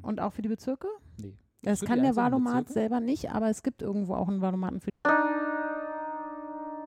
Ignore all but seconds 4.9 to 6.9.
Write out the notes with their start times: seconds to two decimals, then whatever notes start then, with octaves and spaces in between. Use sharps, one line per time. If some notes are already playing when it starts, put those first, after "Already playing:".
5.05 D4 D#4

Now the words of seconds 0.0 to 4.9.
Und auch für die Bezirke? Nee. Das Für kann der Wahlomat selber nicht, aber es gibt irgendwo auch einen Wahlomaten für